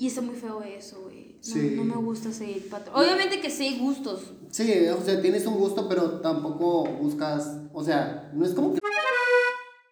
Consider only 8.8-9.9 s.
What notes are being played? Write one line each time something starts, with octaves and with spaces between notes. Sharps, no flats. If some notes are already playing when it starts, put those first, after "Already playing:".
G#4
G#5
D#5
C5
B4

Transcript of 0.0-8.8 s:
Y está muy feo eso, güey. No, Sí. no me gusta seguir patrón. Obviamente que sí hay gustos. Sí, o sea, tienes un gusto, pero tampoco buscas, o sea, no es como que